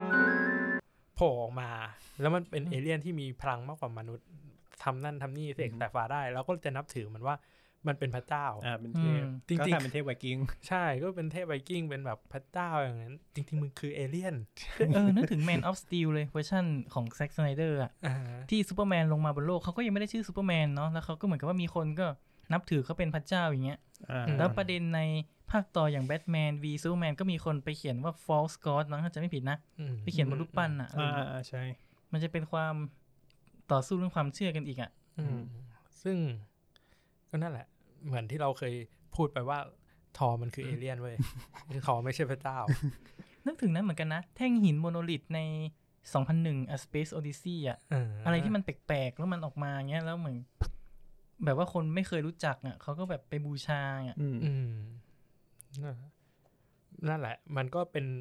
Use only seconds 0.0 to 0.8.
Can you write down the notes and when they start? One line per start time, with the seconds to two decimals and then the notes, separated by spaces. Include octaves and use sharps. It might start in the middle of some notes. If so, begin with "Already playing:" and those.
Already playing: F#3 G#3
0.10 C4 F#6
0.19 A3 B3
0.28 G#6
0.46 A6